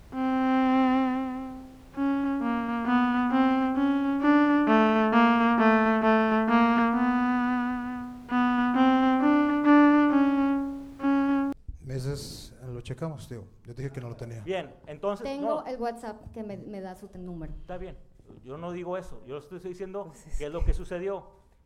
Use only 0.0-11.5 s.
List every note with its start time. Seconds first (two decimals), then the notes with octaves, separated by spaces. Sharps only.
0.15 C4
1.96 C#4
2.42 A#3
2.86 B3
3.32 C4
3.77 C#4
4.22 D4
4.68 A3
5.13 A#3
5.58 A3
6.03 A3
6.49 A#3
6.94 B3
8.31 B3
8.75 C4
9.21 D4
9.66 D4
10.11 C#4
11.01 C#4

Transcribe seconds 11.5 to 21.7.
Ese es, lo checamos, tío. Yo te dije que no lo tenía. bien entonces Tengo no el WhatsApp que me, me da su número. Está bien, yo no digo eso, yo estoy diciendo qué es lo que sucedió.